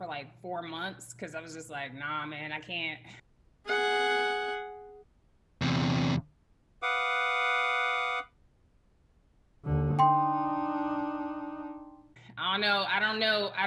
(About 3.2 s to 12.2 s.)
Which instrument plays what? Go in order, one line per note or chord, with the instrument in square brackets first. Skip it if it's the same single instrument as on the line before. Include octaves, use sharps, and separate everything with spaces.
[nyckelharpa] G#4 F#5
[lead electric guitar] E2 C3
[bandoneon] B4 F5 F#5 D6 D#6
[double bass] D#2 D3
[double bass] D4 D#4 [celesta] G5 C6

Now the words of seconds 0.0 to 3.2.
for like four months because I was just like, nah, man, I can't.